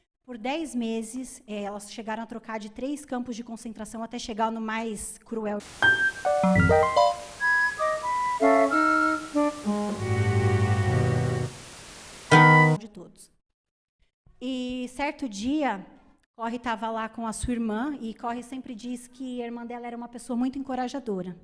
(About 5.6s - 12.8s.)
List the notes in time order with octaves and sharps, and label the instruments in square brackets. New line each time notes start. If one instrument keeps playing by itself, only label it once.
[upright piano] G6
[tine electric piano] D5 F#5
[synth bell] F#3
[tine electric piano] G#1 F2 F6 [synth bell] B6
[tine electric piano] A#4 D#5 G5
C6
[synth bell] D5 F5 B5
[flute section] B5 G#6
D#5 D6 D#6
B5
C#4 A4 E5 F5
D#4 E6 F6
D4
[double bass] G#3
[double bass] A1 [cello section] G2 F#4 G4
[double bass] D#2 B2
[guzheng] D#3 B3 A#4 [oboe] B5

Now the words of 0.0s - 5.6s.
por dez meses. É, elas chegaram a trocar de três campos de concentração até chegar no mais cruel